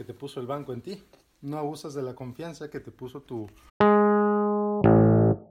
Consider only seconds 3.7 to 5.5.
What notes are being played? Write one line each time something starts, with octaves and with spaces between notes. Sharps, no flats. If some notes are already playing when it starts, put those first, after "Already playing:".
G#3
A1